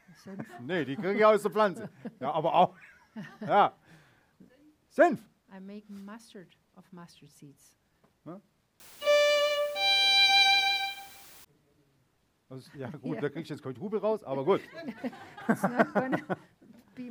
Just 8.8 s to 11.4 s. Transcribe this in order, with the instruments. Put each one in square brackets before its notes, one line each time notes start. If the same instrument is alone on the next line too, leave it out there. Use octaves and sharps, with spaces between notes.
[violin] D5
G5